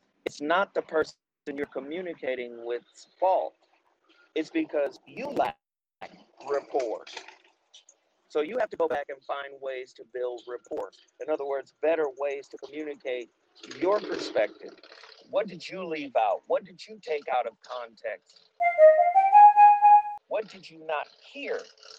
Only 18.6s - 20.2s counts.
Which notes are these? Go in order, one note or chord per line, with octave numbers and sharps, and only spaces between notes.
F5
D#5
F5
G5
G#5
G#5
G#5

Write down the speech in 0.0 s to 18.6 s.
it's not the person you're communicating with's fault. It's because you lack rapport. So you have to go back and find ways to build rapport. In other words, better ways to communicate your perspective. What did you leave out? What did you take out of context?